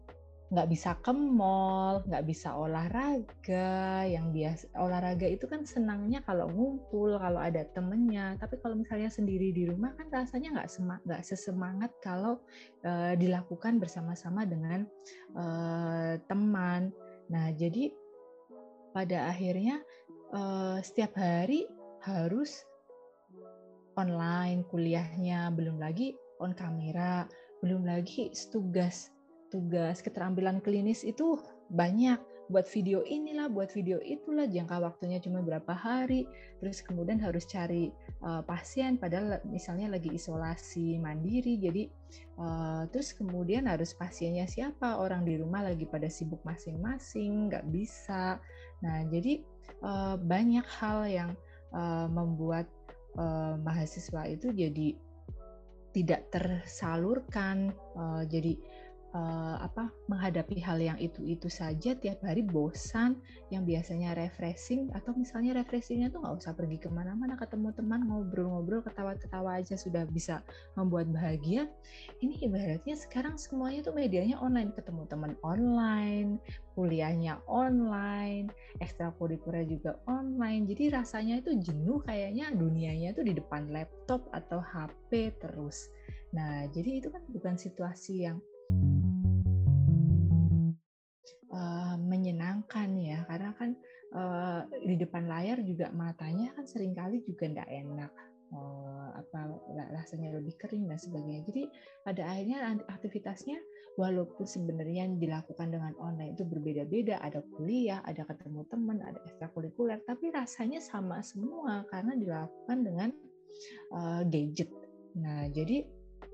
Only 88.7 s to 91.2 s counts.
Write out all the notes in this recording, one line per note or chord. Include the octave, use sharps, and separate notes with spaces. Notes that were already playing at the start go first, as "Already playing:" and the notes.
Already playing: F#2
C#3
F#3
F#2
F#2
C#3
E3
F#2
E3
E3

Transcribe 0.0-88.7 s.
nggak bisa ke mall, nggak bisa olahraga, yang biasa olahraga itu kan senangnya kalau ngumpul, kalau ada temennya. Tapi kalau misalnya sendiri di rumah kan rasanya nggak nggak sesemangat kalau uh, dilakukan bersama-sama dengan uh, teman. Nah jadi pada akhirnya uh, setiap hari harus online kuliahnya, belum lagi on kamera, belum lagi tugas tugas keterampilan klinis itu banyak. Buat video inilah, buat video itulah, jangka waktunya cuma berapa hari, terus kemudian harus cari uh, pasien padahal misalnya lagi isolasi mandiri, jadi uh, terus kemudian harus pasiennya siapa, orang di rumah lagi pada sibuk masing-masing, nggak bisa. Nah jadi uh, banyak hal yang uh, membuat uh, mahasiswa itu jadi tidak tersalurkan, uh, jadi uh, apa menghadapi hal yang itu-itu saja tiap hari bosan yang biasanya refreshing atau misalnya refreshingnya tuh nggak usah pergi ke mana-mana ketemu teman ngobrol-ngobrol ketawa-ketawa aja sudah bisa membuat bahagia. Ini ibaratnya sekarang semuanya tuh medianya online. Ketemu teman online kuliahnya online ekstrakurikuler juga online. Jadi rasanya itu jenuh kayaknya dunianya tuh di depan laptop atau HP terus. Nah jadi itu kan bukan situasi yang